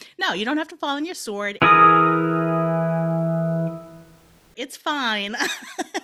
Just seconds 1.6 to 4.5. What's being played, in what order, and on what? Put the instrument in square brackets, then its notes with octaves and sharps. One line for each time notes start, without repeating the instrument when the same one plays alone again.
[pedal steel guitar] E3 E4 G#4 A#4 D#6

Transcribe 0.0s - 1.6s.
No, you don't have to fall on your sword.